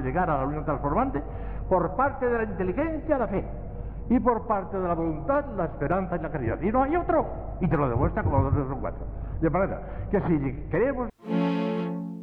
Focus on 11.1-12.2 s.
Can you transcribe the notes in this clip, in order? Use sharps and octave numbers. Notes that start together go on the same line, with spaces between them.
F3 A3 C#4